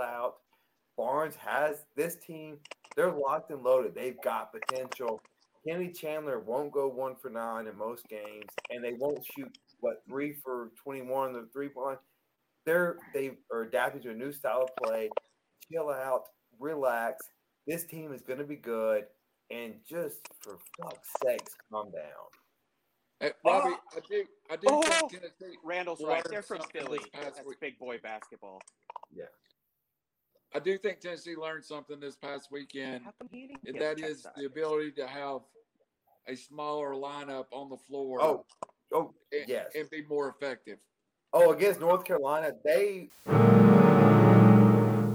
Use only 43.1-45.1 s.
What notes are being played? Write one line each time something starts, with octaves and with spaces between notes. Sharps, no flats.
A#2 D3 D#3 F#3 G#3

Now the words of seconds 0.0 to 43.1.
out. Barnes has this team. They're locked and loaded. They've got potential. Kenny Chandler won't go one for nine in most games, and they won't shoot what three for twenty-one the three point. They're they are adapting to a new style of play. Chill out, relax. This team is going to be good, and just for fuck's sakes, calm down. Hey, oh! Bobby, oh. I do, I do oh. think Tennessee. Randall's right. They're from Philly. That's week. big boy basketball. Yeah. I do think Tennessee learned something this past weekend, and that is the ability to have a smaller lineup on the floor. Oh, oh, and, yes, and be more effective. Oh, against North Carolina, they